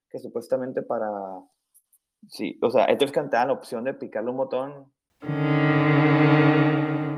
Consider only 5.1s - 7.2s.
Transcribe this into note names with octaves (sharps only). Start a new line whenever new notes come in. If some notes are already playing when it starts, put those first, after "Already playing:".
D3 D#3 C#4